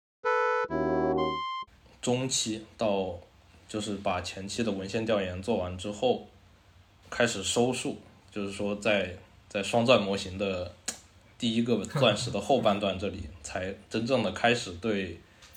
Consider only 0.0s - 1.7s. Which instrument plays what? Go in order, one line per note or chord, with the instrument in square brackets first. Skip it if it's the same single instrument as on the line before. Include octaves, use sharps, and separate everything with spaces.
[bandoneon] A4 B4
[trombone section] D#2 C#4 F#4 [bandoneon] E4
[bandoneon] C6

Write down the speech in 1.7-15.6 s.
中期，到就是把前期的文献调研做完之后，开始收数，就是说在在双钻模型的第一个钻石的后半段这里才真正的开始对，